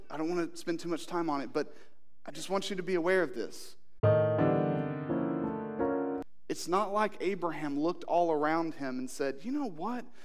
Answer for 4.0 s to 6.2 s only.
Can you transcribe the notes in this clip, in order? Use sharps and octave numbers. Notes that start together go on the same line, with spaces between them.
A2 D#3 D#4
D3 E3 G3 B3 D4 E4
C3
F3 A#3 C#4 E4
A3
C#4 F4 A#4 C#5